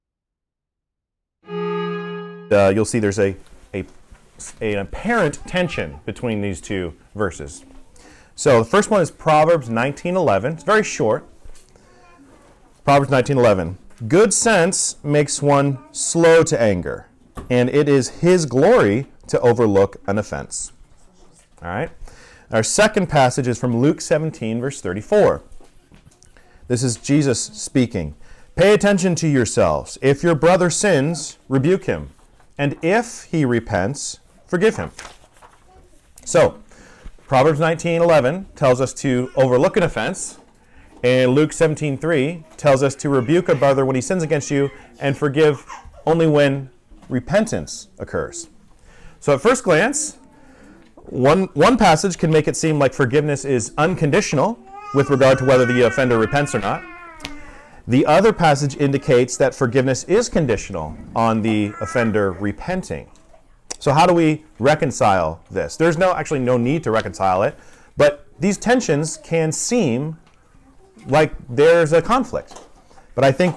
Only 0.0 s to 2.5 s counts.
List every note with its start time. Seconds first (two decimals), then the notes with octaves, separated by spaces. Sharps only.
1.46 F3 G#4